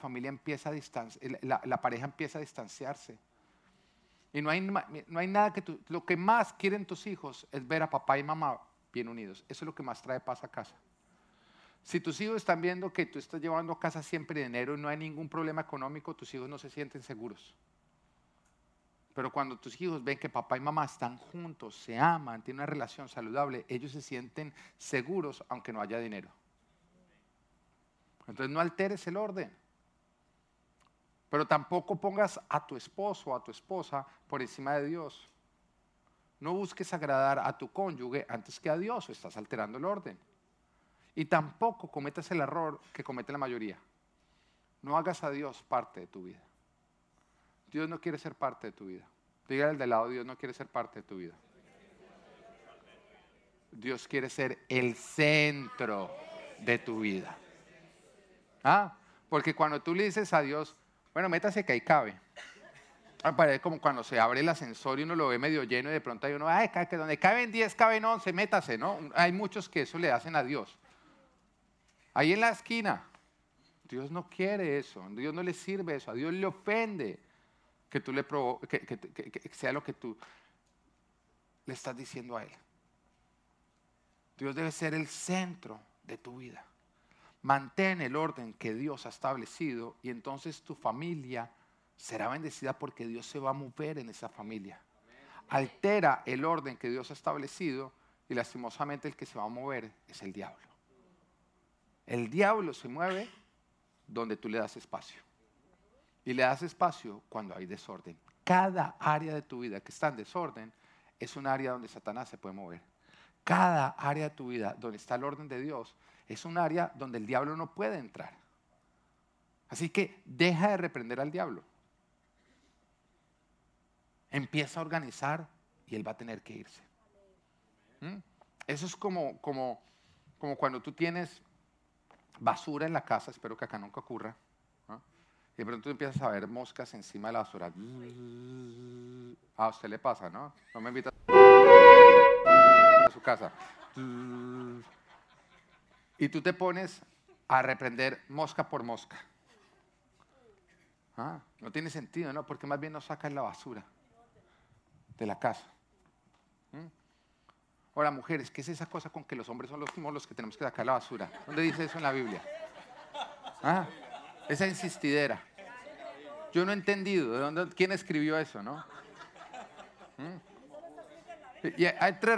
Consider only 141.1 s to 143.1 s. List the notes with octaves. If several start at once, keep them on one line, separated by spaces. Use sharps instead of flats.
G4 B4
B4 C#5
E5